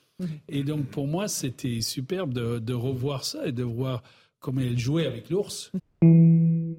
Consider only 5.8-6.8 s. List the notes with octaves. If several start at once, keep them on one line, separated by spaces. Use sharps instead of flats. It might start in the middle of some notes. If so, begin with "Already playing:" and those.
E3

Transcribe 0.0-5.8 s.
Mhm. Et donc pour moi, c'était superbe de, de, revoir ça et de voir comment elle jouait avec l'ours, mhm.